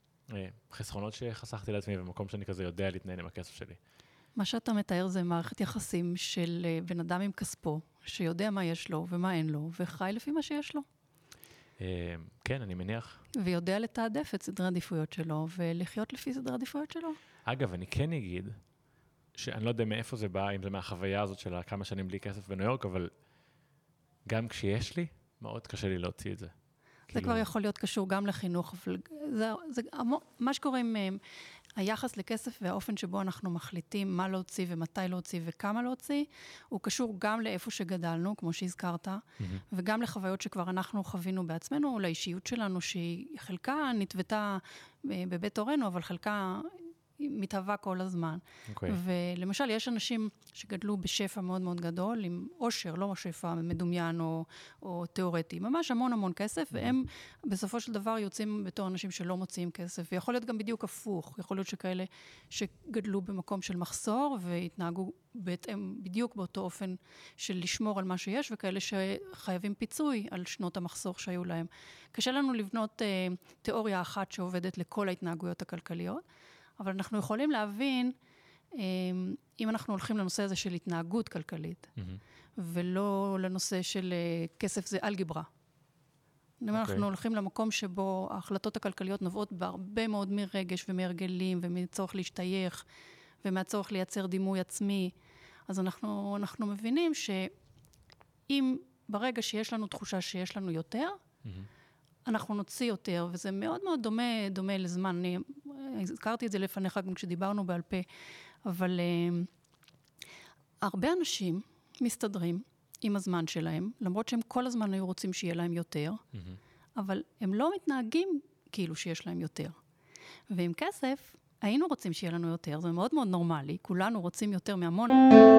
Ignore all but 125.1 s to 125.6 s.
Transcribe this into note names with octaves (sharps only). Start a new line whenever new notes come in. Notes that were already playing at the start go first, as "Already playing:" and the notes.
Already playing: C4
A3